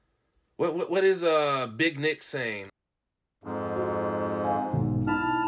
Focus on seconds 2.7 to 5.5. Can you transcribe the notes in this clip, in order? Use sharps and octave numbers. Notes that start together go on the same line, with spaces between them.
F2 G#2
F#4
C5 F5 G#5
B1 G#2
D#4 E4 A5 B5 F6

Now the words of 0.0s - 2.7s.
What, what what is uh Big Nick saying?